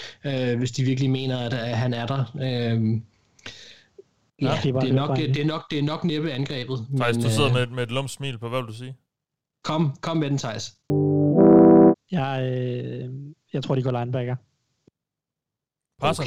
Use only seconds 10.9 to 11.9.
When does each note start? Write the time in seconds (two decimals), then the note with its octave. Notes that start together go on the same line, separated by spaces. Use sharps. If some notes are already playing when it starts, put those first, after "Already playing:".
Already playing: G2 D3 G3
11.31 E3 G3 B3 E4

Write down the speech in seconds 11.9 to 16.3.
Jeg, øh, jeg tror, de går linebacker. Parsons.